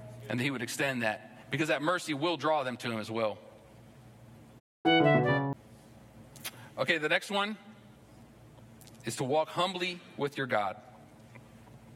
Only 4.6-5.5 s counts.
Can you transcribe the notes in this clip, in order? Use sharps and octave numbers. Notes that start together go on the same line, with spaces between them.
E3 F#5
D3 E5
B2
C#3 D5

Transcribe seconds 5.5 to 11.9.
Okay, the next one is to walk humbly with your God.